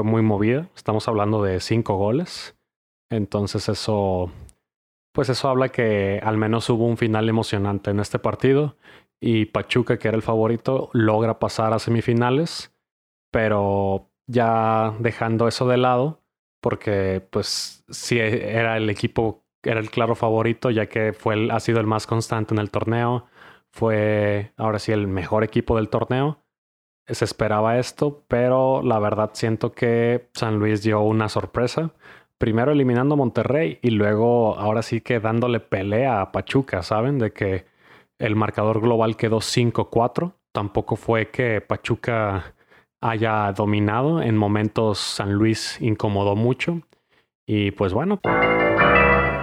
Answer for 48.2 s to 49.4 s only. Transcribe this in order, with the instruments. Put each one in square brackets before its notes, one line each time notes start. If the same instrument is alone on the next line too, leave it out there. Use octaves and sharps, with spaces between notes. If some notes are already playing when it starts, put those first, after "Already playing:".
[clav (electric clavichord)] A1 A2 E3 F5
F5
D5
C#2 C#3 E3 G3 D5
E5
E5